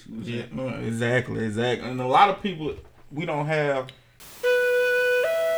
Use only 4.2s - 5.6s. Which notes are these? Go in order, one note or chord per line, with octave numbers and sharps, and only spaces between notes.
B4
E5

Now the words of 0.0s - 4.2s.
Yeah, saying. no, exactly, exactly. And a lot of people, we don't have